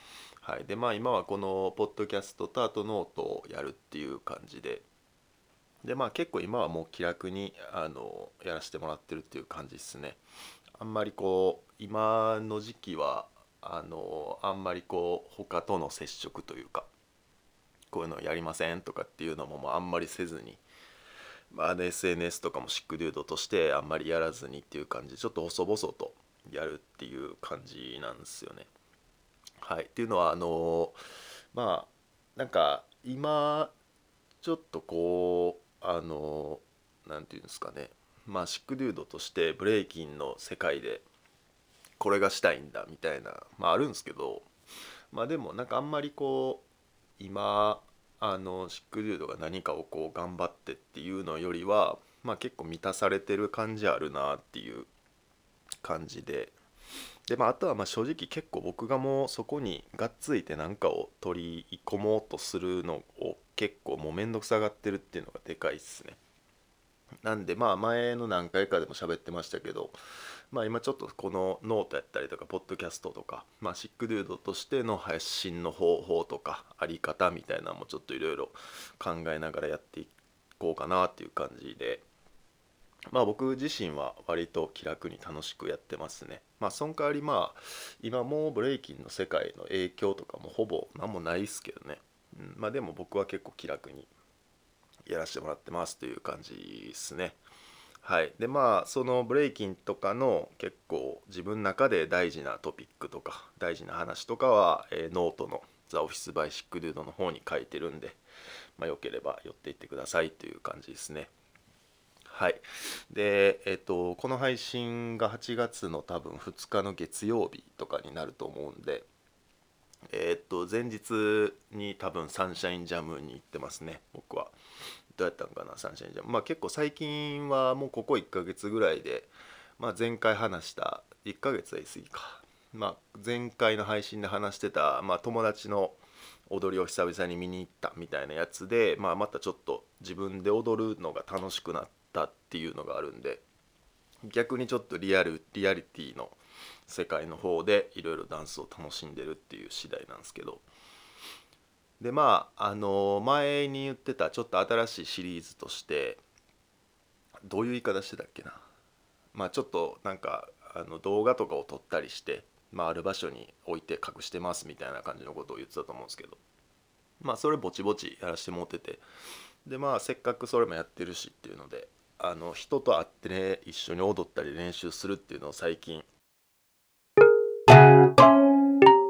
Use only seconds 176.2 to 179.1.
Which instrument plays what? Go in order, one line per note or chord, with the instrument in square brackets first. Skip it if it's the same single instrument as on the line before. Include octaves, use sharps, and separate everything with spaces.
[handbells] G#4 A#4
[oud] C#3 F#4 G#4 [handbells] E5 A5
[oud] C#4 [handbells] E5 C6 D6
[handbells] G4 A#5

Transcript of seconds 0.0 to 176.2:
はい。でまあ今はこのポッドキャストとあとノートをやるっていう感じで。でまあ結構今はもう気楽にあのやらせてもらってるっていう感じですね。あんまりこう今の時期はあのあんまりこう他との接触というかこういうのやりませんとかっていうのももうあんまりせずに まあ、SNS とかもシックデュードとしてあんまりやらずにっていう感じでちょっと細々と やるっていう感じなんですよね。はい、っていうのはあのまあなんか今ちょっとこうあのなんていうんですかねまあシックデュードとしてブレイキンの世界でこれがしたいんだみたいなまああるんですけどまあでもなんかあんまりこう今 あの Sick Dude が何かをこう頑張ってっていうのよりはまあ結構満たされてる感じあるなっていう 感じででまああとはまあ正直結構僕がもうそこにがっついて何かを取り込もうとするのを結構もうめんどくさがってるっていうのがでかいっすね。なんでまあ前の何回かでも喋ってましたけど まあ今ちょっとこのノートやったりとかポッドキャストとかまあ Sick Dude としての配信の方法とかあり方みたいなのもちょっといろいろ 考えながらやっていこうかなっていう感じでまあ僕自身は割と気楽に楽しくやってますね。まあその代わりまあ今もうブレイキンの世界の影響とかもほぼ何もないっすけどね、うん、まあでも僕は結構気楽にやらせてもらってますという感じですね。はい、でまあそのブレイキンとかの結構自分の中で大事なトピックとか大事な話とかは、えー note の「The Office by Sick Dude」の方に書いてるんで、まあ、よければ寄っていってくださいという感じですね。はい。で、えっ、と、この配信が8月の多分2日の月曜日とかになると思うんで、えーっと前日に多分サンシャインジャムに行ってますね僕は。どうやったのかなサンシャインジャム。まあ結構最近はもうここ1ヶ月ぐらいで、まあ、前回話した1ヶ月は言い過ぎか。まあ前回の配信で話してた、まあ、友達の踊りを久々に見に行ったみたいなやつで、まあ、またちょっと自分で踊るのが楽しくなったっていうのがあるんで逆にちょっとリアルリアリティの世界の方でいろいろダンスを楽しんでるっていう次第なんですけど。でまああの前に言ってたちょっと新しいシリーズとしてどういう言い方してたっけな。まあちょっとなんかあの動画とかを撮ったりして、まあ、ある場所に置いて隠してますみたいな感じのことを言ってたと思うんですけど。まあそれぼちぼちやらせてもらってて。でまあせっかくそれもやってるしっていうのであの人と会ってね一緒に踊ったり練習するっていうのを最近